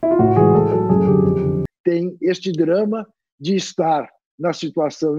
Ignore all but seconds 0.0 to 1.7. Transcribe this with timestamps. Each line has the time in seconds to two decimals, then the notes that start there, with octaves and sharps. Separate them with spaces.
0.03 E4
0.11 F4
0.19 A2 F#4
0.36 E3 G#3 G#4
0.54 A2 A4
0.72 F#3 A4
0.89 F#2 G#4
1.07 D3 F#3 G4
1.24 F2
1.41 D3 F3